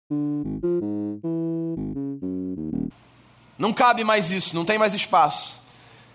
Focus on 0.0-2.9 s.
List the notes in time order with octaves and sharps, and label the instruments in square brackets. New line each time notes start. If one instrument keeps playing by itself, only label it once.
[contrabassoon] D3
G#1
F3
G#2
E3
G#1
C#3
F#2
D#2
D#1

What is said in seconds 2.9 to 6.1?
Não cabe mais isso, não tem mais espaço.